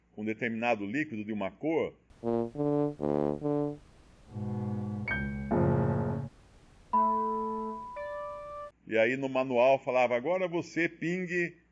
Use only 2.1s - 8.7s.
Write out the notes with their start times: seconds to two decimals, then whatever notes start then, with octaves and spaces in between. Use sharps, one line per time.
2.24 A#2
2.56 D3
3.00 D2
3.42 D3
4.29 G#2 B2
5.08 C#2 G6 C#7
5.51 F#1 A2 C#3 F3
6.93 A3 B5
7.96 D5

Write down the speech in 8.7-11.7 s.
e aí no manual falava, agora você pingue